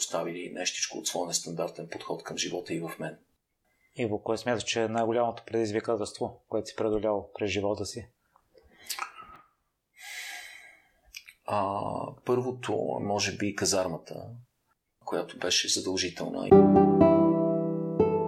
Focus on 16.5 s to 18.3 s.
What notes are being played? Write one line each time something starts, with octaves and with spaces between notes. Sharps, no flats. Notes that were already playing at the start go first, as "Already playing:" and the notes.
E3 G3 D4 G4
G4
E4
A4